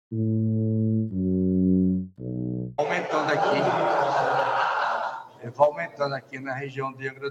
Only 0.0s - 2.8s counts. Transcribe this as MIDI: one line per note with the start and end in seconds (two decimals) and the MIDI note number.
0.13 1.03 45
1.11 1.99 42
2.19 2.64 35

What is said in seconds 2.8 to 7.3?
aumentando aqui, vai aumentando aqui na região de Angra